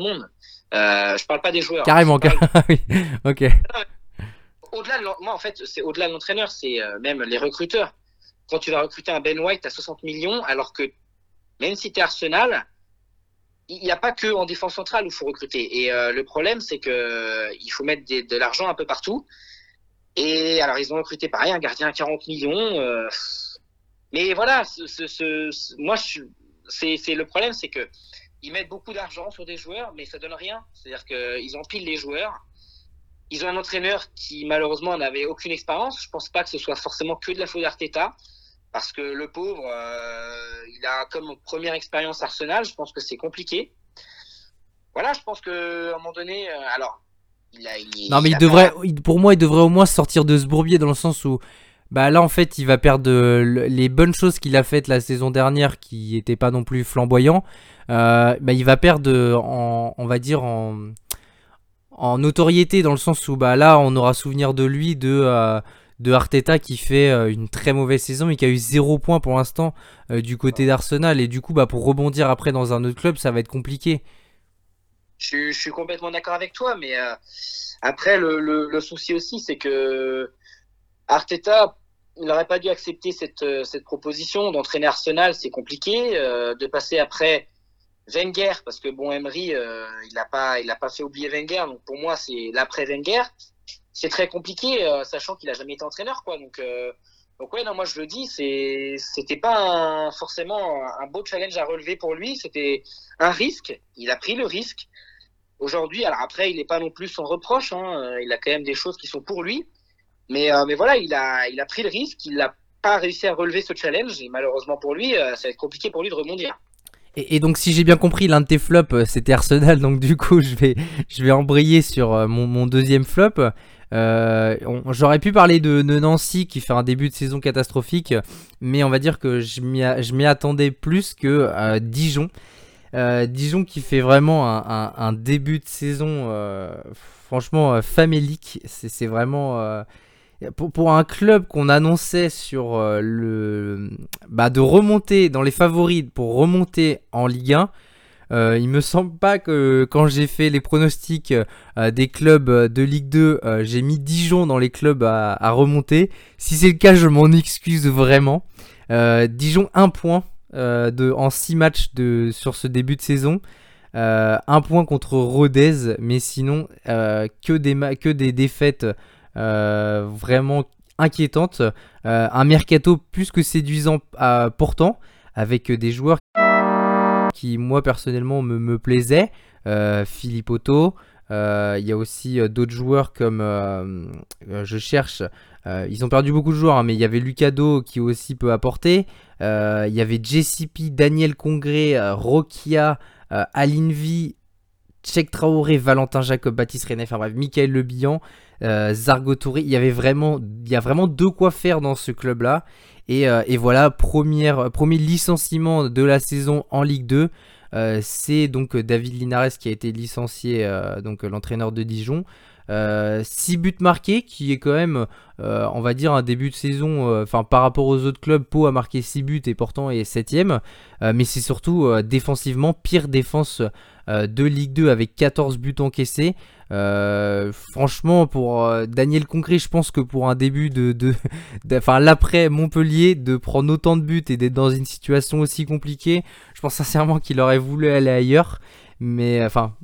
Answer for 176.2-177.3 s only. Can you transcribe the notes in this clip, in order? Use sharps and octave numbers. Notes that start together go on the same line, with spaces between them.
G3 A#3 D#4 E5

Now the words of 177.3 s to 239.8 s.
qui, moi personnellement, me, plaisaient. Euh, Philippe Otto. Euh, Il y a aussi euh, d'autres joueurs comme euh, euh, je cherche. euh, ils ont perdu beaucoup de joueurs, hein, mais il y avait Lucado qui aussi peut apporter. Euh, Il y avait JCP, Daniel Congré, euh, Rokia, euh, Alinvi, Cheikh Traoré, Valentin Jacob, Baptiste René, enfin bref, Michael Le Bihan, euh, Zargo Touré. Il y avait vraiment, a vraiment de quoi faire dans ce club-là. Et, euh, et voilà, première, premier licenciement de la saison en Ligue 2. Euh, c'est donc David Linares qui a été licencié, euh, donc l'entraîneur de Dijon. 6 buts marqués, qui est quand même, euh, on va dire, un début de saison. euh, Enfin, par rapport aux autres clubs, Pau a marqué 6 buts et pourtant est 7ème. mais c'est surtout euh, défensivement, pire défense euh, de Ligue 2 avec 14 buts encaissés. Euh, franchement, pour euh, Daniel Concret, je pense que pour un début de, enfin l'après Montpellier, de prendre autant de buts et d'être dans une situation aussi compliquée, je pense sincèrement qu'il aurait voulu aller ailleurs. Mais enfin,